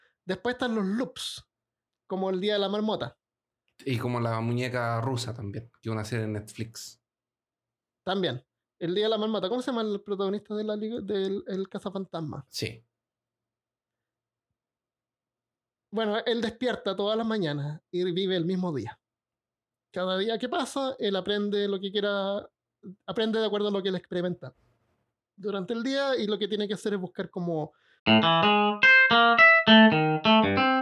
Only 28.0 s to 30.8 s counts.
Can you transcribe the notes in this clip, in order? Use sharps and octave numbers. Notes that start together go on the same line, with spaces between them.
A2
E3
G#3
C5
A#3
E5
A3
D#3
A3
G2
C4